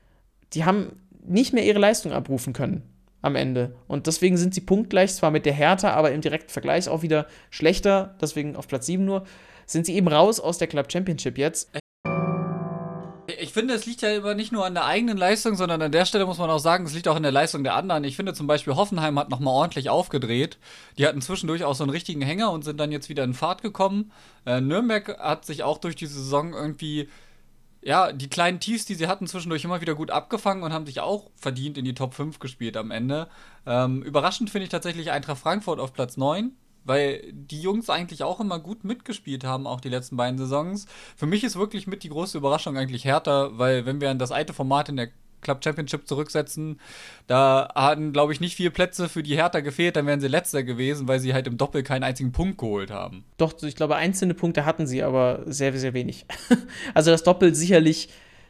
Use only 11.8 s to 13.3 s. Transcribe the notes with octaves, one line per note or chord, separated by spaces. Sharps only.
A1 D#2 F#3 C#5 D6 D7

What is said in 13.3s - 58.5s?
Ich finde, es liegt ja immer nicht nur an der eigenen Leistung, sondern an der Stelle muss man auch sagen, es liegt auch in der Leistung der anderen. Ich finde zum Beispiel, Hoffenheim hat nochmal ordentlich aufgedreht. Die hatten zwischendurch auch so einen richtigen Hänger und sind dann jetzt wieder in Fahrt gekommen. Äh, Nürnberg hat sich auch durch die Saison irgendwie ja, die kleinen Tiefs, die sie hatten, zwischendurch immer wieder gut abgefangen und haben sich auch verdient in die Top 5 gespielt am Ende. Ähm, überraschend finde ich tatsächlich Eintracht Frankfurt auf Platz 9, weil die Jungs eigentlich auch immer gut mitgespielt haben, auch die letzten beiden Saisons. Für mich ist wirklich mit die große Überraschung eigentlich härter, weil wenn wir an das alte Format in der Club Championship zurücksetzen. Da hatten, glaube ich, nicht viele Plätze für die Hertha gefehlt, dann wären sie letzter gewesen, weil sie halt im Doppel keinen einzigen Punkt geholt haben. Doch, ich glaube, einzelne Punkte hatten sie, aber sehr, sehr wenig. also das Doppel sicherlich